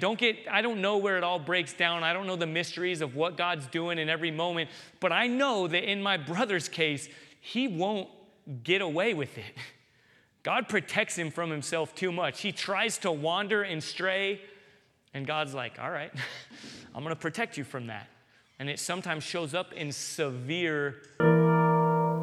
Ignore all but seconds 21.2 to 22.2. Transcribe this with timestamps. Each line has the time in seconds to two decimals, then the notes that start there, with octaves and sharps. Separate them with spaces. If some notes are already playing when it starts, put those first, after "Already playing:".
Already playing: E3 A#3 A#4 D5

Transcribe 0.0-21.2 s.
Don't get, I don't know where it all breaks down. I don't know the mysteries of what God's doing in every moment, but I know that in my brother's case, he won't get away with it. God protects him from himself too much. He tries to wander and stray, and God's like, all right, I'm going to protect you from that. And it sometimes shows up in severe